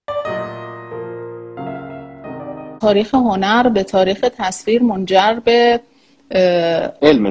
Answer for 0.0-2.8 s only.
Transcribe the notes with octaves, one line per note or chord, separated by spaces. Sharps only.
D5
A#2 F#3 A3 D#5
A#2 F3 A#3
C#2 C#3 F#3 A#3 F5
E5
F5
E5
C2 C3 D#3 G#3 D#5
D5
D#5